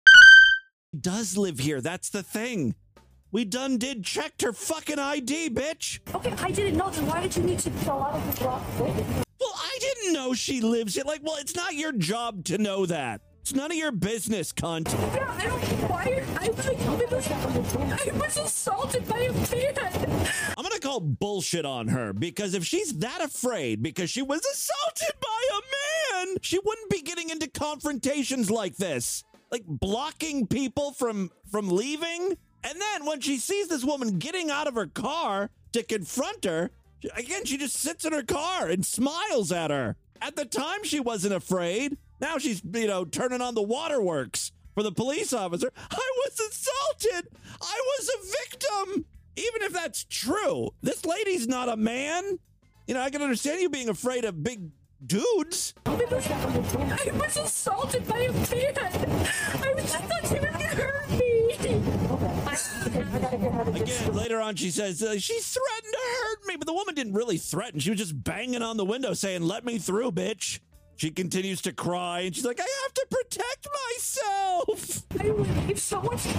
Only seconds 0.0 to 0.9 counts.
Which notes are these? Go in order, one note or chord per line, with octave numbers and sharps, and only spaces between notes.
G6
F#6
G6